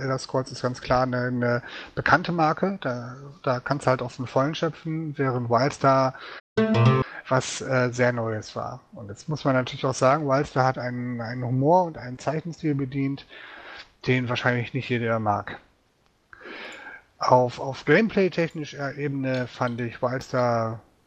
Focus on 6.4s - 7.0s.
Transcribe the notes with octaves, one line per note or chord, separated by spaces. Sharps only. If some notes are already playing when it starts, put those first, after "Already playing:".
A3
A#2
C3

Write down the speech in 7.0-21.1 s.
was äh, sehr Neues war. Und jetzt muss man natürlich auch sagen, Wildstar hat einen, einen Humor und einen Zeichenstil bedient, den wahrscheinlich nicht jeder mag. Auf, auf Gameplay-technischer Ebene fand ich Wildstar